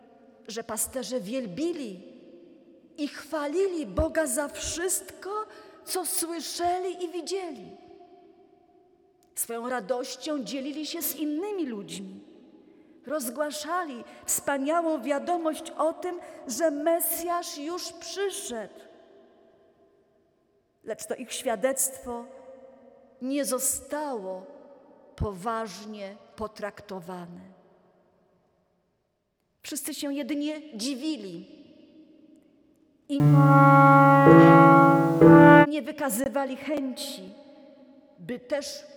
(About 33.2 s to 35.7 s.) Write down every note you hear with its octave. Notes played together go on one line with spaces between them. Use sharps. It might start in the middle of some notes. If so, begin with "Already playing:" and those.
Already playing: D3
C#4
E3
E3 D4